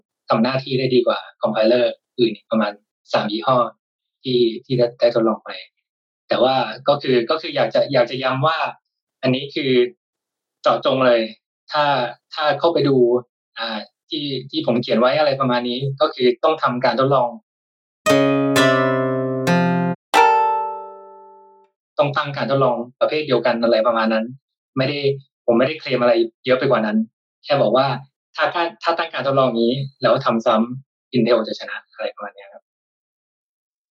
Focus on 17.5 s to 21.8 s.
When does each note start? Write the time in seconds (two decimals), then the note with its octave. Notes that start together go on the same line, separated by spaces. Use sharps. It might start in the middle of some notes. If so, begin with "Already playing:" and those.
18.06 C#3 D#5
18.56 C3 D5 E5 B5
19.47 F3
20.14 G3 A4 A#4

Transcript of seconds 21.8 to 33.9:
ต้องตั้งการทดลองประเภทเดียวกันอะไรประมาณนั้นไม่ได้ผมไม่ได้เคลมอะไรเยอะไปกว่านั้นแค่บอกว่า ถ้าการถ้าตั้งการทดลองนี้ แล้วทำซ้ำ Intel จะชนะอะไรประมาณนี้ครับ